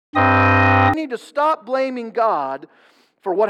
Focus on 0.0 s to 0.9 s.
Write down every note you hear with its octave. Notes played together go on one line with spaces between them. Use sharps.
G2 C4 D#5 D#6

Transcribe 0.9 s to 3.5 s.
need to stop blaming God for what